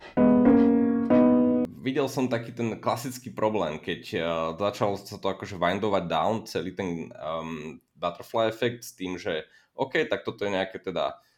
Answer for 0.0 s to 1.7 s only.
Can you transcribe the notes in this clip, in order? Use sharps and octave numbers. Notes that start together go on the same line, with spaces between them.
G#3 B3
A#3 C#4
B3 D#4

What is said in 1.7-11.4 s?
videl som taký ten klasický problém, keď uh, začalo sa to akože windovať down, celý ten um, butterfly effect s tým, že OK, tak toto je nejaké teda